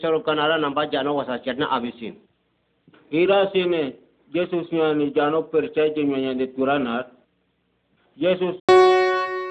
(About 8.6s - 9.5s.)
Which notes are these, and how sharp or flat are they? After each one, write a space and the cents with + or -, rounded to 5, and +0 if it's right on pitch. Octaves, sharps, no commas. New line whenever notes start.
F#4 +0 C#5 +0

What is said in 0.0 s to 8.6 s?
charo kanara namba jano wasa cherna abisin. Ira sin Jesus ni ani jano percaya je nyanya de turanar. Jesus